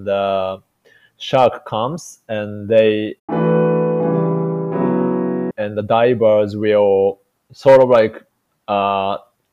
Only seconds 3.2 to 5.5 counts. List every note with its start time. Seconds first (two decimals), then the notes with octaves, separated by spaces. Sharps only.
3.29 E3 A3 D4 F#4 B4
4.00 C#3 E3 G3
4.72 C#3 F#3 B3 E4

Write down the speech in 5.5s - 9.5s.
and the divers will sort of like uh,